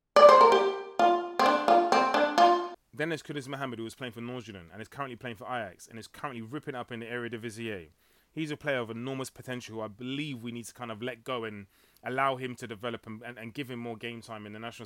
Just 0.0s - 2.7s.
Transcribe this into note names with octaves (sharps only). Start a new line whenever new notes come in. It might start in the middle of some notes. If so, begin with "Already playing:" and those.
D5
C5
A#4
G4
F4
C4
D4
F4
C4
D4
F4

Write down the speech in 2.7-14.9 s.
Then there's Kudus Mohamed, who was playing for Nordsjælland and is currently playing for Ajax and is currently ripping up in the area de Eredivisie. He's a player of enormous potential. Who I believe we need to kind of let go and allow him to develop and, and, and give him more game time in the national